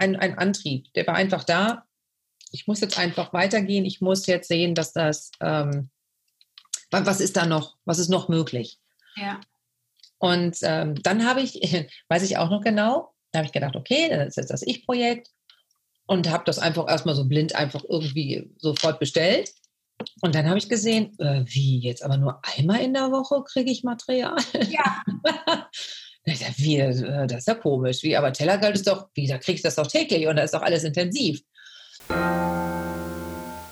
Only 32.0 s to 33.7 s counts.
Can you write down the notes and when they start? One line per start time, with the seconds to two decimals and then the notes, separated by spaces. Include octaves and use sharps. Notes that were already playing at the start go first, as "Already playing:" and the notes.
32.10 E2 F3 F4 A4 D#5 G5 F6